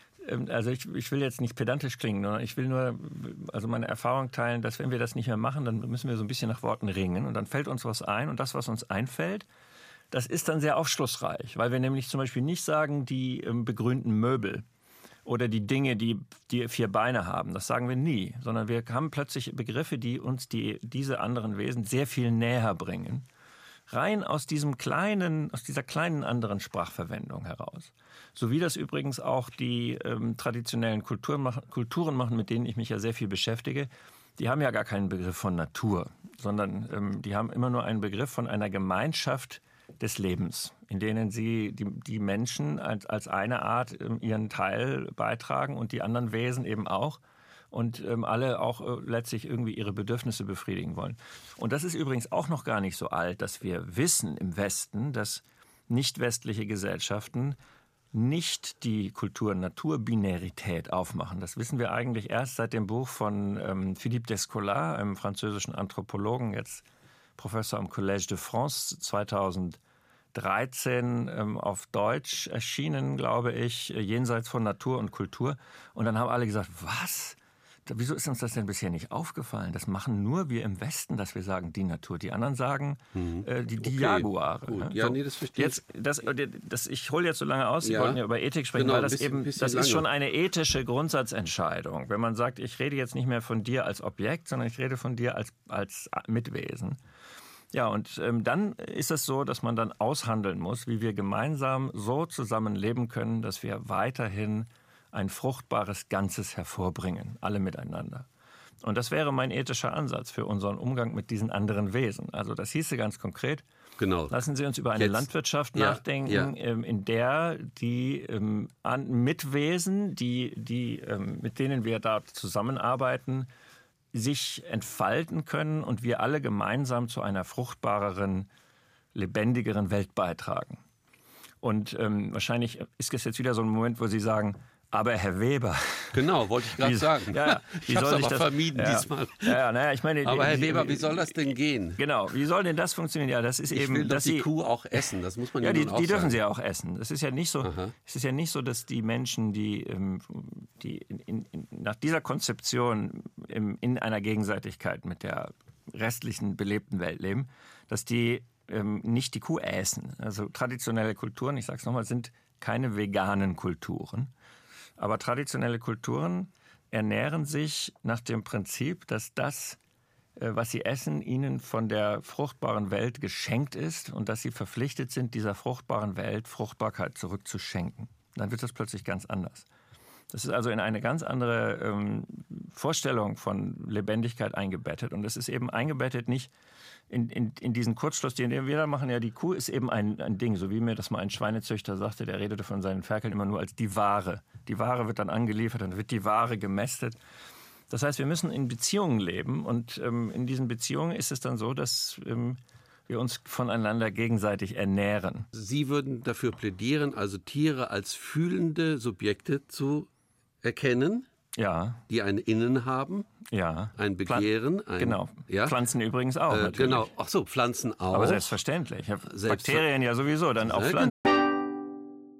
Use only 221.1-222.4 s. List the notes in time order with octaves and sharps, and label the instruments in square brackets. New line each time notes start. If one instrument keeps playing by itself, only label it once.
[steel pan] B3 D4 G4 G5 A#5